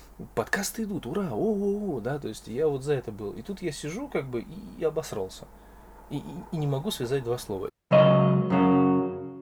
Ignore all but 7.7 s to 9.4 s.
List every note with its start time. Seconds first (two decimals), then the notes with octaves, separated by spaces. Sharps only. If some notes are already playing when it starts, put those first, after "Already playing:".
7.91 C#2 C#3 F#3 D#5
8.50 F#2 C#3 F#3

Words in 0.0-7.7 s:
Подкасты идут, ура, о-о-о, да, то есть я вот за это был. И тут я сижу как бы и, и обосрался. И, и, и не могу связать два слова.